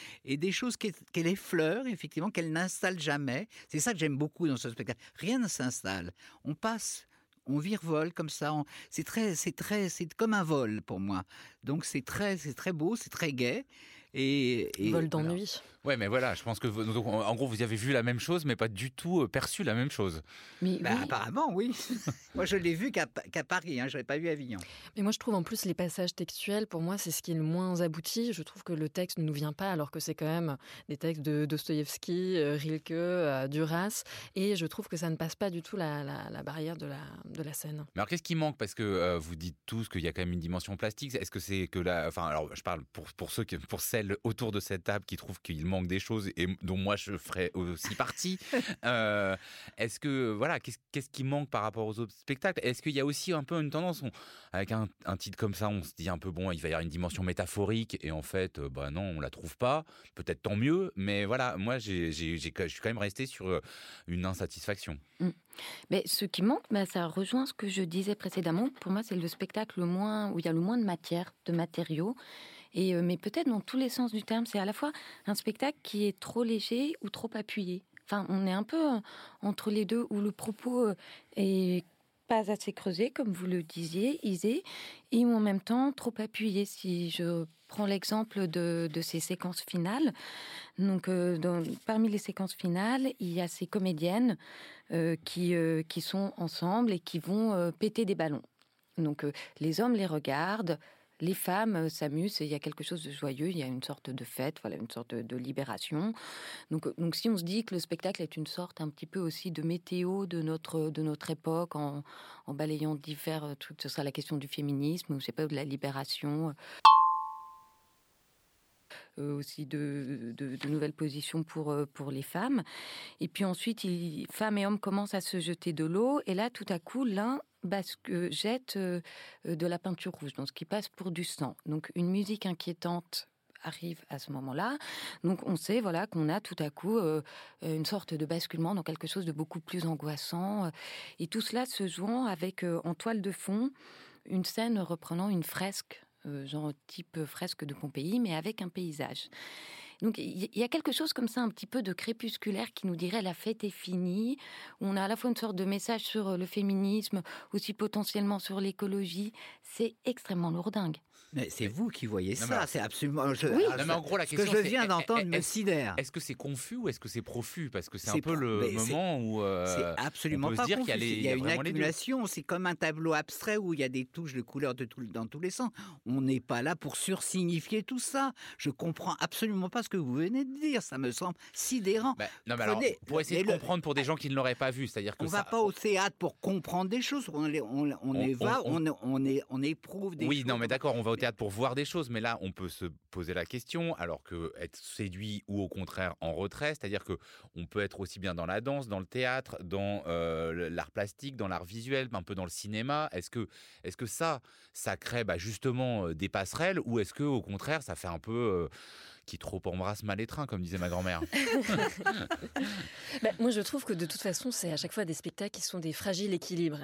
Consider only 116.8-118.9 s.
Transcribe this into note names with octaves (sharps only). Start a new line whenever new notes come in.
A5 C6 C#6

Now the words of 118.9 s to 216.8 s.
aussi de, de, nouvelles positions pour, pour les femmes. Et puis ensuite, femmes et hommes commencent à se jeter de l'eau, et là, tout à coup, l'un que jette euh, de la peinture rouge, donc ce qui passe pour du sang. Donc une musique inquiétante arrive à ce moment-là. Donc on sait voilà qu'on a tout à coup euh, une sorte de basculement dans quelque chose de beaucoup plus angoissant et tout cela se jouant avec euh, en toile de fond une scène reprenant une fresque genre type fresque de Pompéi mais avec un paysage. Donc il y a quelque chose comme ça, un petit peu de crépusculaire qui nous dirait la fête est finie, où on a à la fois une sorte de message sur euh, le féminisme, aussi potentiellement sur l'écologie. C'est extrêmement lourdingue. Mais c'est vous qui voyez ça, c'est absolument. oui. mais en gros, la question, ce que je viens d'entendre me sidère. Est-ce que c'est confus ou est-ce que c'est profus? Parce que c'est un peu le moment où. Euh, c'est absolument on peut pas dire confus. Il y a, une accumulation, c'est comme un tableau abstrait où il y a des touches de couleurs de tout, dans tous les sens. On n'est pas là pour sursignifier tout ça. Je comprends absolument pas ce que vous venez de dire. Ça me semble sidérant. Bah, non, mais alors, Prenez- pour essayer de le- comprendre pour des gens qui ne l'auraient pas vu, c'est-à-dire que On ça... va pas au théâtre pour comprendre des choses. On, les- on, on, va, on- est, on éprouve des oui, choses. non, mais d'accord, on va au théâtre pour voir des choses, mais là, on peut se poser la question, alors que être séduit ou au contraire en retrait, c'est-à-dire que on peut être aussi bien dans la danse, dans le théâtre, dans euh, l'art plastique, dans l'art visuel, un peu dans le cinéma. Est-ce que, est-ce que ça, ça crée bah, justement euh, des passerelles, ou est-ce que au contraire, ça fait un peu euh, qui trop embrasse mal les trains, comme disait ma grand-mère Bah, moi, je trouve que de toute façon, c'est à chaque fois des spectacles qui sont des fragiles équilibres.